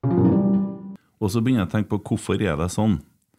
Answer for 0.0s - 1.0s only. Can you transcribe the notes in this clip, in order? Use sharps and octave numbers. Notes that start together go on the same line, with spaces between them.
C#3
F3
F#2
E3
G3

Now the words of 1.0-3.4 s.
og så begynner jeg å tenke på hvorfor er det sånn?